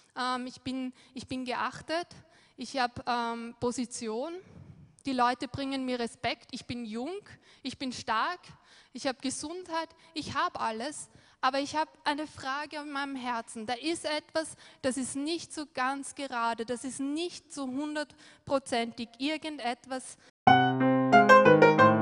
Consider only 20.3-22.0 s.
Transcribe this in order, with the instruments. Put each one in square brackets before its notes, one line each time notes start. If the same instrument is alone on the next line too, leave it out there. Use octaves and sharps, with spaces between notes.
[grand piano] C3 F#5
C4
G#3 F5
C5
D#3 B4
A#4
A2 C5